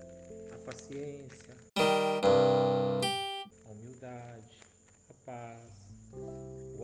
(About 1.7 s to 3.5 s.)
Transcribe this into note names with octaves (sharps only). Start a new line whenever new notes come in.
D#3 G3
C2 G2
G4